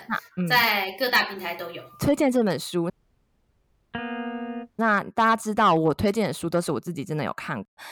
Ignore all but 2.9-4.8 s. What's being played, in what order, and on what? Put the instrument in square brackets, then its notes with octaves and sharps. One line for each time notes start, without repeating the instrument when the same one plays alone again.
[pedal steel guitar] A#3 B3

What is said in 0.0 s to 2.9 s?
那在各大平台都有推荐这本书。